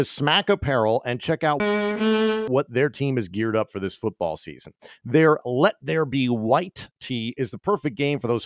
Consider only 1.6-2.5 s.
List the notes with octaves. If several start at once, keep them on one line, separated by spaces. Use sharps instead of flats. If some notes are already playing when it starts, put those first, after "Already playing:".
Already playing: G#3
A3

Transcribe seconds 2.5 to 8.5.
what their team is geared up for this football season. Their Let There Be White tee is the perfect game for those